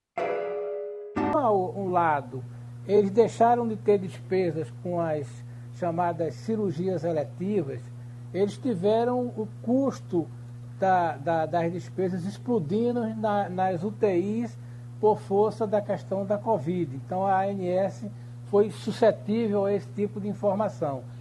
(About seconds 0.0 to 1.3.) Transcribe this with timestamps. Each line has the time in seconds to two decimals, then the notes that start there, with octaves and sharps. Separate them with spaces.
0.18 G#4 B4 D5 E5 F5
1.17 G2 D4 G4 D#5 F#5 A5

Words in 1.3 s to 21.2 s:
um lado eles deixaram de ter despesas com as chamadas cirurgias eletivas, eles tiveram o custo da, da, das despesas explodindo na, nas UTIs por força da questão da Covid. Então a ANS foi suscetível a esse tipo de informação.